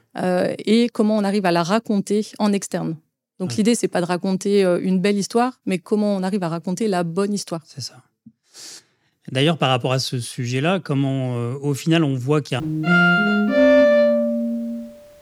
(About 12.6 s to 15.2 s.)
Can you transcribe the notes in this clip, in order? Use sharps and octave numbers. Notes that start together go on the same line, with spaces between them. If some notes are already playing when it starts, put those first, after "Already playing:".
Already playing: D#3
F3 F5
G#3
C4 D5
A#3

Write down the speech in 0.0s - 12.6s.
euh, et comment on arrive à la raconter en externe. Donc l'idée, l'idée, c'est pas de raconter euh, une belle histoire, mais comment on arrive à raconter la bonne histoire. C'est ça. D'ailleurs, par rapport à ce sujet-là, comment, euh, au final, on voit qu'il y a